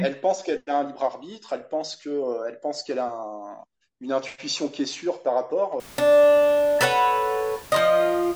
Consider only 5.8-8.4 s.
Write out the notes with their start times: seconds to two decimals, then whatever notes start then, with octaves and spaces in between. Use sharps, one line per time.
5.98 D4
6.81 A4 B4 C#5 F#5
7.72 F3 F4 D#5